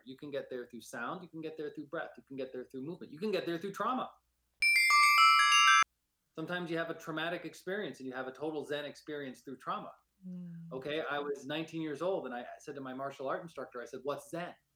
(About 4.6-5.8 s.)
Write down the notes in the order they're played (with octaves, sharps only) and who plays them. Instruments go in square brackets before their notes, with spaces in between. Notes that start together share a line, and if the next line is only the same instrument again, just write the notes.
[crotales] D7
C7
D6
C#7
E6
G#6
F7
G6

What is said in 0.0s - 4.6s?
You can get there through sound, you can get there through breath, you can get there through movement, you can get there through trauma.